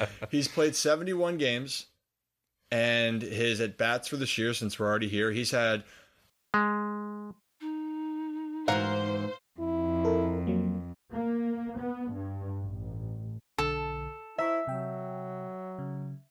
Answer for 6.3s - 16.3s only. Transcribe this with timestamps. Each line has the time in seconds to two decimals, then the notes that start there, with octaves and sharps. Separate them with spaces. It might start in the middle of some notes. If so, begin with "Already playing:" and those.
6.54 G#3
7.61 D#4
8.68 G#2 E3 F#4 A#4 C5 F5 F#5
9.60 F2 E4
10.05 A4 A#4
10.47 F#3 A#3
11.12 A#3
11.78 B3
12.11 G2
12.61 A1
13.58 B1 D3 A4
14.38 E4 C5 E5 A#5 C#6
14.67 C3 F#3 G5
15.79 C#3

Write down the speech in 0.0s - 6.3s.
he's played 71 games and his at bats for this year since we're already here, he's had